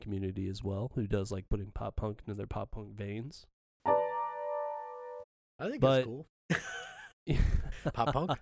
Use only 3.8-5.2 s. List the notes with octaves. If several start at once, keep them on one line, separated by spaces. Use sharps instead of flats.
B4 D5 A5 A#5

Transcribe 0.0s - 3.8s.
community as well, who does like putting pop punk into their pop punk veins.